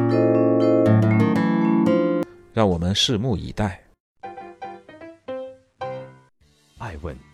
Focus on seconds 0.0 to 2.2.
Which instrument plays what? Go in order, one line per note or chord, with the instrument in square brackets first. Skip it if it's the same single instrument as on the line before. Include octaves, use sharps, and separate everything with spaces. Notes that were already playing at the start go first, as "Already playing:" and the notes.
Already playing: [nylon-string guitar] A#2 [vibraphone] C#4
[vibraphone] E4 A4 C5 D#5
C#4
E4 A4 C5 D#5
[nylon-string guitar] A2 [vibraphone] F#3
[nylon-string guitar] A2
[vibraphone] A3 C#4
[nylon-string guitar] D#3
[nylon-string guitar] E3 [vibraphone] F#3
[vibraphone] A3 C#4
[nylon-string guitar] F3 [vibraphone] D4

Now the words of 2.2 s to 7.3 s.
让我们拭目以待。爱问